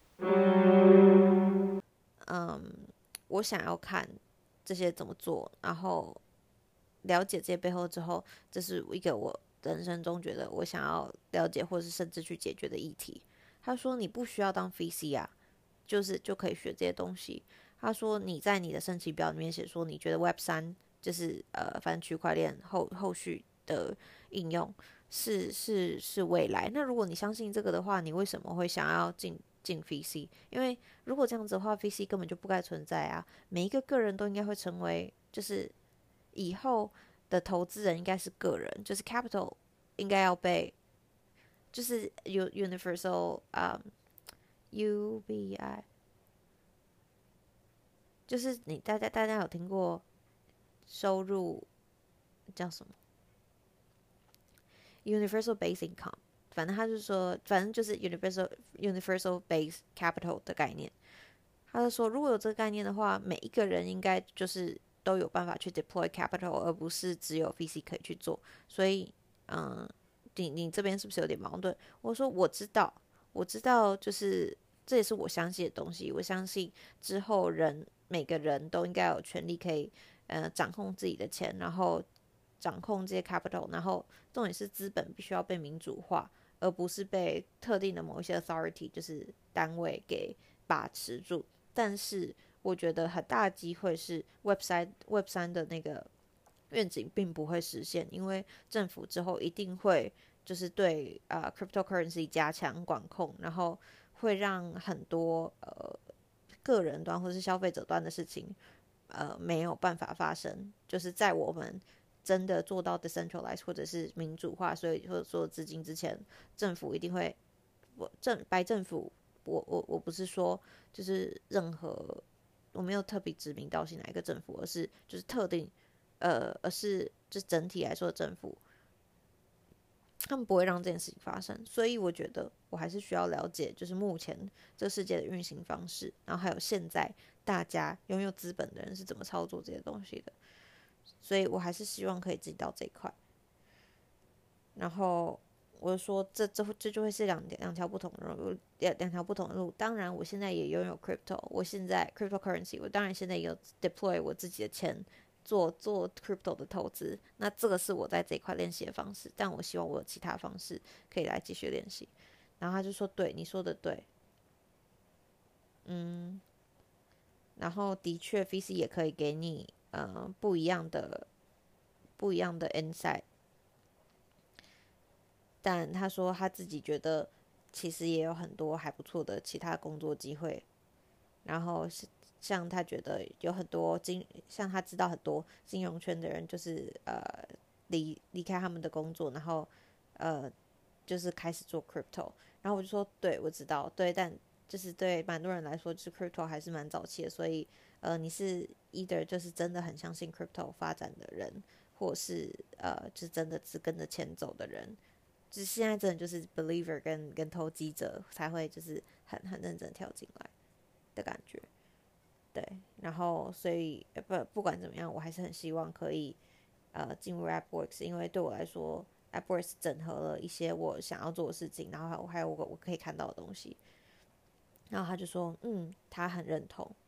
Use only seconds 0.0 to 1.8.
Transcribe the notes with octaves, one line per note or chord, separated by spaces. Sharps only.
F#3 G3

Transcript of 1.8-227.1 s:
嗯，我想要看这些怎么做，然后了解这些背后之后，这是一个我人生中觉得我想要了解，或是甚至去解决的议题。他说：“你不需要当 VC 啊，就是就可以学这些东西。” 他说：“你在你的申请表里面写说，你觉得 Web 三就是呃，反正区块链后后续的 应用是是是未来。那如果你相信这个的话，你为什么会想要进进 VC？因为如果这样子的话，VC 根本就不该存在啊！每一个个人都应该会成为，就是以后 的投资人应该是个人，就是 capital 应该要被。” 就是 U Universal 啊、，UBI，就是你大家大家有听过收入叫什么？Universal Basic Income，反正他就说，反正就是 Universal Universal Base Capital 的概念。他就说，如果有这个概念的话，每一个人应该就是都有办法去 deploy capital，而不是只有 VC 可以去做。所以，嗯。你你这边是不是有点矛盾？我说我知道，我知道，就是这也是我相信的东西。我相信之后人每个人都应该有权利可以呃掌控自己的钱，然后 掌控这些 capital，然后重点是资本必须要被民主化，而不是被特定的某一些 authority 就是单位给把持住。但是我觉得很大机会是 Web 三 Web 三的那个。愿景并不会实现，因为政府之后一定会 就是对呃 cryptocurrency 加强管控，然后 会让很多呃个人端或是消费者端的事情呃没有办法发生。就是在我们 真的做到 decentralize 或者是民主化，所以或者说资金之前，政府一定会我政白政府，我我我不是说就是任何我没有特别指名道姓哪一个政府，而是就是特定。呃，而是就整体来说，政府他们不会让这件事情发生，所以我觉得我还是需要了解，就是目前这世界的运行方式，然后还有现在大家拥有资本的人是怎么操作这些东西的，所以我还是希望可以知道这一块。然后我说这，这这就会是两两条不同的路，两两条不同的路。当然，我现在也拥有 crypto，我现在 cryptocurrency，我当然现在有 deploy 我自己的钱。做做 crypto 的投资，那这个是我在这一块练习的方式，但我希望我有其他方式可以来继续练习。然后他就说：“对，你说的对，嗯，然后的确，VC 也可以给你呃不一样的 不一样的 insight。但他说他自己觉得其实也有很多还不错的其他工作机会，然后。”像他觉得有很多金，像他知道很多金融圈的人，就是呃离离开他们的工作，然后呃 就是开始做 crypto。然后我就说，对，我知道，对，但 就是对蛮多人来说，就是 crypto 还是蛮早期的。所以 呃，你是 either 就是真的很相信 crypto 发展的人，或是呃就是真的只跟着钱走的人。就是现在真的就是 believer 跟跟投机者才会就是很很认真跳进来 的感觉。对，然后所以不不管怎么样，我还是很希望可以 呃进入 AppWorks，因为对我来说，AppWorks 整合了一些我想要做的事情，然后我还有我我可以看到的东西。然后他就说，嗯，他很认同，